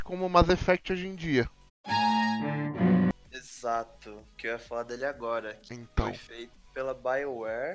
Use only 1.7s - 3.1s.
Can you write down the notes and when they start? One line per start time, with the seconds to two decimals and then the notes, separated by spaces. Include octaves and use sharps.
1.87 A2 G#5 A#5
2.40 D3
2.75 G2 B2 F3 F#3 B3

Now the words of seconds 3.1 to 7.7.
Exato. Que eu ia falar dele agora. Que Então, foi feito pela BioWare